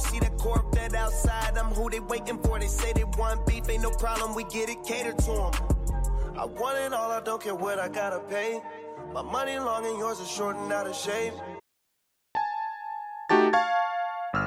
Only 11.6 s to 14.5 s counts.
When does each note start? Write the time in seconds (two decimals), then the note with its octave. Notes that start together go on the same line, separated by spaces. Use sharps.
12.35 G#5 A5
13.29 A3 D#4 F#4 G4 A5 A6
13.53 F5 A5 C#6 G#6
14.33 G1 E6 F6